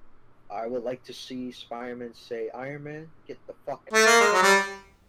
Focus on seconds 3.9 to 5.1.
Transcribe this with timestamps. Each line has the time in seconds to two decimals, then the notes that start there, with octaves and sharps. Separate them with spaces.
3.93 A3
4.06 A#3
4.20 G#3
4.32 F#3
4.42 G3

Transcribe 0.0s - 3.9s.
I would like to see Spider-Man say, "Iron Man, get the fuck